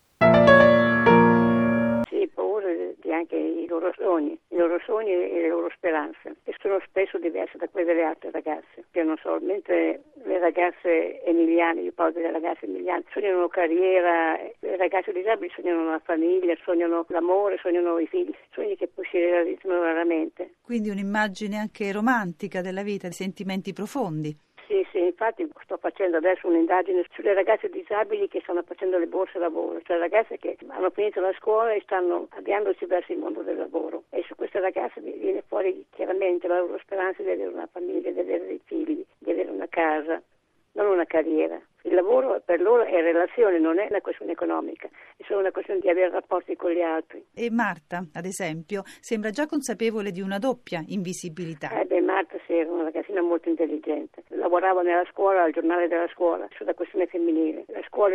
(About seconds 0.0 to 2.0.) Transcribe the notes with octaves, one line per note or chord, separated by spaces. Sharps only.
A#2 F3 A#3 E5
D5
C#5
D5
A#2 F3 A#3 A#4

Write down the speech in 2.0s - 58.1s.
Sì, paure di anche i loro sogni, i loro sogni e le loro speranze, che sono spesso diverse da quelle delle altre ragazze. Che non so, mentre le ragazze emiliane, io parlo delle ragazze emiliane, sognano carriera, le ragazze disabili sognano una famiglia, sognano l'amore, sognano i figli, sogni che poi si realizzano raramente. Quindi un'immagine anche romantica della vita, di sentimenti profondi. Sì, sì, infatti sto facendo adesso un'indagine sulle ragazze disabili che stanno facendo le borse lavoro, cioè ragazze che hanno finito la scuola e stanno avviandosi verso il mondo del lavoro. E su queste ragazze viene fuori chiaramente la loro speranza di avere una famiglia, di avere dei figli, di avere una casa, non una carriera. Il lavoro per loro è relazione, non è una questione economica, è solo una questione di avere rapporti con gli altri. E Marta, ad esempio, sembra già consapevole di una doppia invisibilità. Eh sì, era una ragazzina molto intelligente. Lavorava nella scuola, al giornale della scuola, sulla questione femminile, la scuola